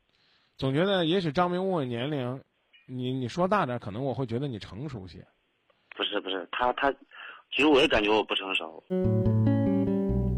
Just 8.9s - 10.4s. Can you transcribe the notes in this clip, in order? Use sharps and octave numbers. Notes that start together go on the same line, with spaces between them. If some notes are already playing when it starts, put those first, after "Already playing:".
Already playing: F#3
A2
A2
C#4
G3
G3
B1